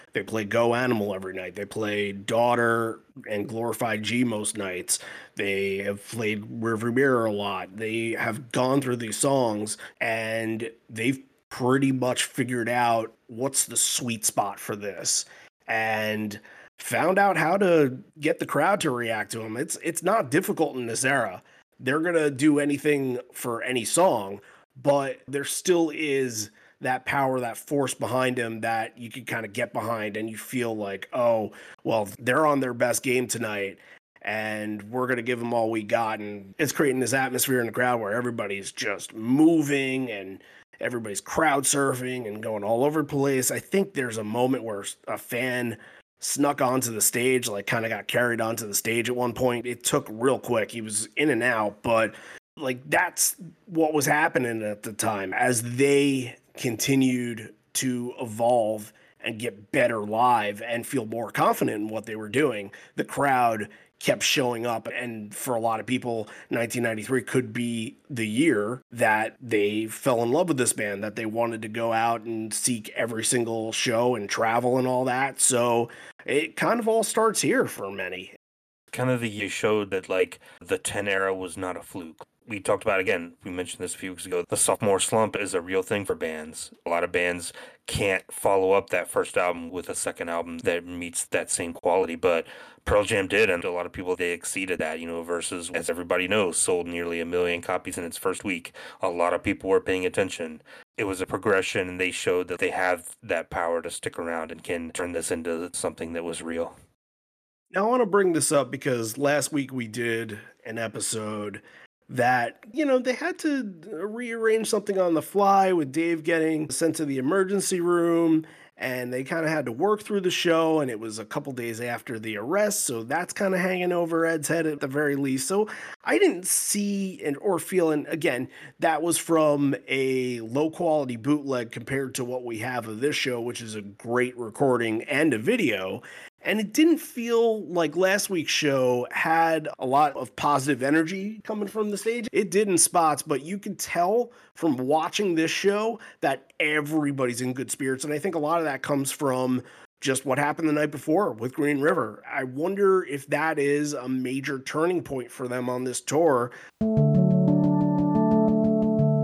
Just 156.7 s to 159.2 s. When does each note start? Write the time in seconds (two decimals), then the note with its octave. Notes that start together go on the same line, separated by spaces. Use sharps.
156.81 A3
156.97 D3
157.15 F#3
157.30 F#3
157.48 D4
157.64 D4
157.81 D4
157.98 D4
158.15 A3
158.31 A3
158.48 A3
158.64 A3
158.82 A3
158.99 D3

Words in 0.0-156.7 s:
They play Go Animal every night. They play Daughter and Glorified G most nights. They have played Rearview Mirror a lot. They have gone through these songs and they've pretty much figured out what's the sweet spot for this and found out how to get the crowd to react to them. It's it's not difficult in this era. They're going to do anything for any song, but there still is that power, that force behind them that you can kind of get behind and you feel like, "Oh, well, they're on their best game tonight." And we're going to give them all we got. And it's creating this atmosphere in the crowd where everybody's just moving and everybody's crowd surfing and going all over the place. I think there's a moment where a fan snuck onto the stage, like kind of got carried onto the stage at one point. It took real quick. He was in and out, but like that's what was happening at the time as they continued to evolve and get better live and feel more confident in what they were doing. The crowd kept showing up. And for a lot of people, 1993 could be the year that they fell in love with this band, that they wanted to go out and seek every single show and travel and all that. So it kind of all starts here for many. Kind of the year showed that like the 10 era was not a fluke we talked about again, we mentioned this a few weeks ago. The sophomore slump is a real thing for bands. A lot of bands can't follow up that first album with a second album that meets that same quality, but Pearl Jam did, and a lot of people they exceeded that, you know, versus as everybody knows, sold nearly a million copies in its first week. A lot of people were paying attention. It was a progression, and they showed that they have that power to stick around and can turn this into something that was real. Now, I want to bring this up because last week we did an episode that, you know, they had to rearrange something on the fly with Dave getting sent to the emergency room and they kind of had to work through the show and it was a couple days after the arrest so that's kind of hanging over ed's head at the very least. So i didn't see and or feel and again that was from a low quality bootleg compared to what we have of this show which is a great recording and a video and it didn't feel like last week's show had a lot of positive energy coming from the stage. It did in spots, but you could tell from watching this show that everybody's in good spirits. And I think a lot of that comes from just what happened the night before with Green River. I wonder if that is a major turning point for them on this tour